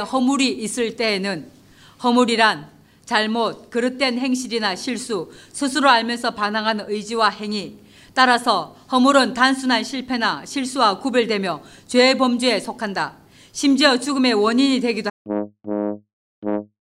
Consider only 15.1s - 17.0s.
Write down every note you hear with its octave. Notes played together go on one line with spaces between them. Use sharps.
G#2
G#2
G#2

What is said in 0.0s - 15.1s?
허물이 있을 때에는 허물이란 잘못, 그릇된 행실이나 실수, 스스로 알면서 반항하는 의지와 행위, 따라서 허물은 단순한 실패나 실수와 구별되며 죄의 범주에 속한다. 심지어 죽음의 원인이 되기도